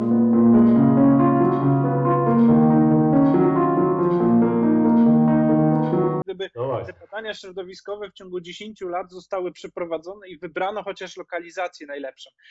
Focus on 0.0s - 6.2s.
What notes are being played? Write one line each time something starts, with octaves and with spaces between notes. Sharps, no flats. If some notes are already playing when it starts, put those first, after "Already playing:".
Already playing: A#2 G#3
B3
A#2
G#3
C#3
C#4
F4
F#3
C#3
B3
F4
A#3
D#3
D#4
D#3
C#4
F#3
F4
F#3
F3
A#2
A#3
D#4
A#3
D#3
D#4
D#3
B3
F#3